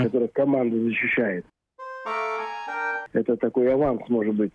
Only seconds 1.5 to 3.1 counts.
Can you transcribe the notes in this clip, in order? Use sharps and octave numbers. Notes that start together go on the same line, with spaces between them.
C5
A3 A4 F5 A#5 C#6 D6
G#5 A#5
D4 A#4 G5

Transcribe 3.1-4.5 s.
Это такой аванс, может быть.